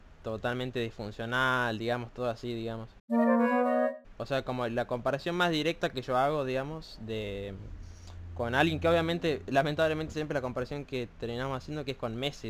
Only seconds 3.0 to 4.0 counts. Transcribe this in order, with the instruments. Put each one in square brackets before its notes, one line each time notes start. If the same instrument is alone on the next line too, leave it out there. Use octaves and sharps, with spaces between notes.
[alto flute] A#3 [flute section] D5
[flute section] D#5
C5 D5
B4 C#5
[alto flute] B3
[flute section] C#5 D#5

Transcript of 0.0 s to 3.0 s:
totalmente disfuncional, digamos, todo así, digamos.